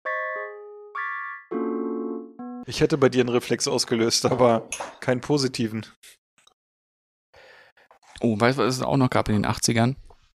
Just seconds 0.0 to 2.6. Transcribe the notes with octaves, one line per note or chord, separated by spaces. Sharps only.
C5 D#5 C#6 G#6 A6 B6
G#4
C#6 D6 F6 G#6 A6 B6
A#3 C#4 D4 F4 F#4 A4
B3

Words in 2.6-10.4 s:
Ich hätte bei dir einen Reflex ausgelöst, aber keinen positiven. Oh, weißt du, was es auch noch gab in den 80ern?